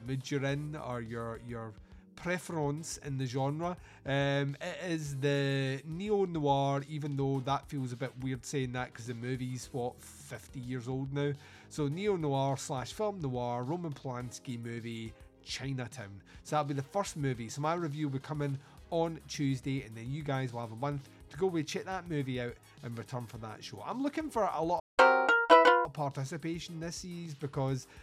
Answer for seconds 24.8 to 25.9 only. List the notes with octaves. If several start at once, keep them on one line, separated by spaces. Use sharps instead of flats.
F#3 C4 G4 A#4
A#4
E4 B4 E5
F4 B4